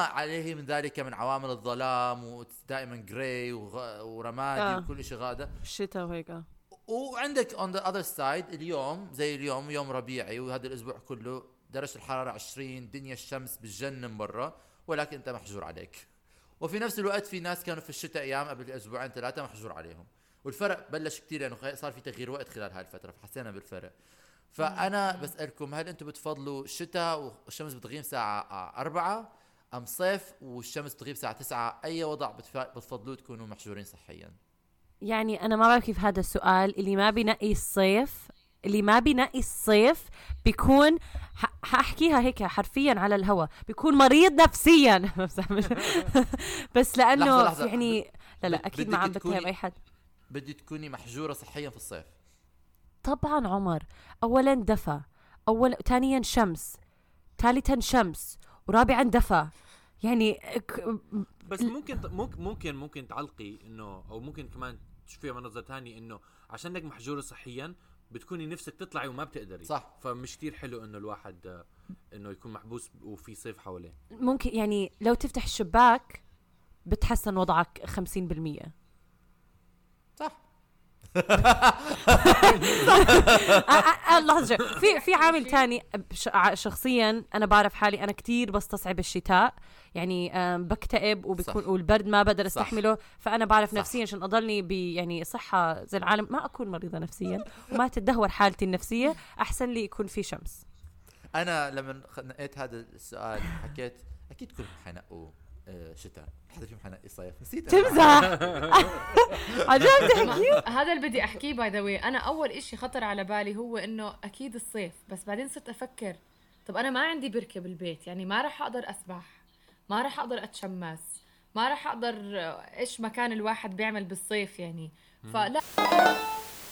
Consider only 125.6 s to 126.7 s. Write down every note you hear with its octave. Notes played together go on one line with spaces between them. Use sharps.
G#4
B5
F4
F#5
A4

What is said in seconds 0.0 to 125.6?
عليه من ذلك من عوامل الظلام ودائما gray. ورمادي آه. وكل شيء غادة الشتاء وهيك آه. وعندك on the other side اليوم زي اليوم يوم ربيعي وهذا الأسبوع كله درجه الحرارة 20 دنيا الشمس بتجنن برا ولكن أنت محجور عليك. وفي نفس الوقت في ناس كانوا في الشتاء أيام قبل أسبوعين ثلاثة محجور عليهم. والفرق بلش كتير لأنه خ- صار في تغيير وقت خلال هاي الفترة فحسينا بالفرق. فأنا بسألكم هل أنتم بتفضلوا الشتاء والشمس بتغيب الساعة أربعة أم صيف والشمس بتغيب الساعة 9 أي وضع بتف- بتفضلوا تكونوا محجورين صحيا؟ يعني أنا ما بعرف كيف هذا السؤال. اللي ما بنقي الصيف اللي ما بنقي الصيف بيكون حأحكيها هيك حرفيا على الهوا. بيكون مريض نفسيا. بس لأنه لحظة، لحظة. يعني لا لا أكيد ما عم بتهم أي حد. بدي تكوني محجورة صحيا في الصيف. طبعا عمر. اولا دفى. اول ثانيا شمس. ثالثا شمس. ورابعا دفى. يعني ك- بس ممكن ممكن ممكن ممكن تعلقي إنه أو ممكن كمان تشوفيها من نظره ثانية إنه عشانك محجورة صحيا بتكوني نفسك تطلعي وما بتقدري. صح. فمش كتير حلو إنه الواحد آه، إنه يكون محبوس وفي صيف حواليه. ممكن يعني لو تفتح الشباك بتحسن وضعك 50% صح آه، آه، آه، لحظة في في عامل تاني بش- ع- شخصيا أنا بعرف حالي أنا كتير بستصعب الشتاء. يعني آم، بكتئب وبكون صح. والبرد ما بقدر صح. أستحمله. فأنا بعرف صح. نفسيا عشان أضلني ب يعني صحة زي العالم. ما أكون مريضة نفسيا وما تدهور حالتي النفسية. أحسن لي يكون في شمس. أنا لما خ- نقيت هذا السؤال حكيت أكيد كلهم حينقوا شتاء حدا فيهم حينقي صيف نسيت. تمزح. عجب تحكي هذا اللي بدي أحكيه by the way أنا أول إشي خطر على بالي هو إنه أكيد الصيف بس بعدين صرت أفكر طب أنا ما عندي بركة بالبيت يعني ما راح أقدر أسبح ما راح أقدر أتشمس ما راح أقدر إيش مكان الواحد بيعمل بالصيف يعني. فلا